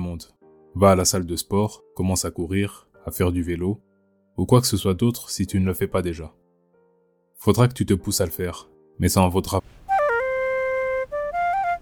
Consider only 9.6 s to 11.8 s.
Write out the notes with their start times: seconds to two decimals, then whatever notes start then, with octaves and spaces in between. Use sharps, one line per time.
9.89 G5
9.99 D5
10.09 A#4
10.20 C5
11.12 D5
11.32 F5
11.53 G5
11.64 F5